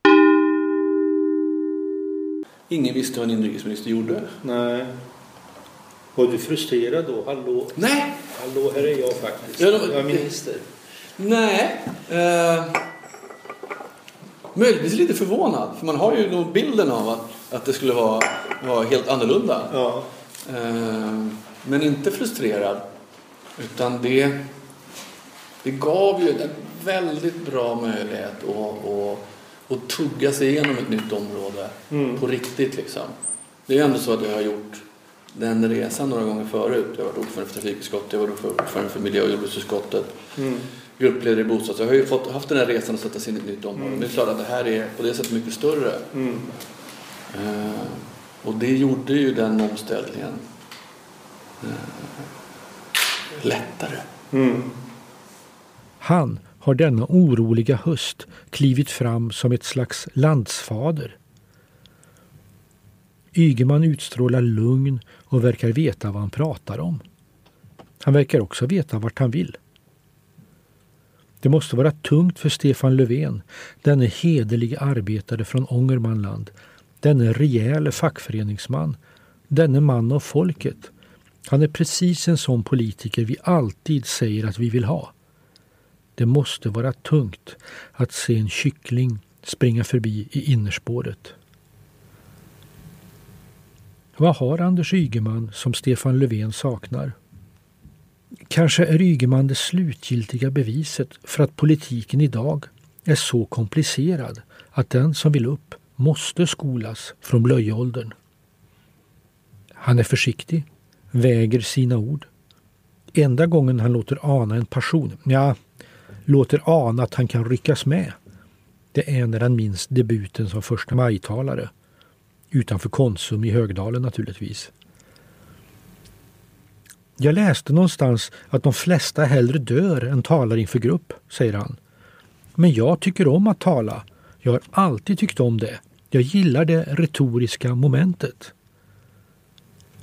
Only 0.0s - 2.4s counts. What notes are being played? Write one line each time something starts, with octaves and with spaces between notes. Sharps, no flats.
D#4 G4